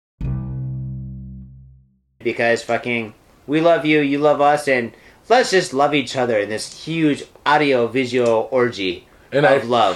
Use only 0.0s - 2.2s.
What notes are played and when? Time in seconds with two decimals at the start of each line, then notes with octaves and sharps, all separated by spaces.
0.21 C2 G3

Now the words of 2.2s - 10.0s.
because fucking we love you, you love us, and let's just love each other in this huge audio visual orgy And of I love.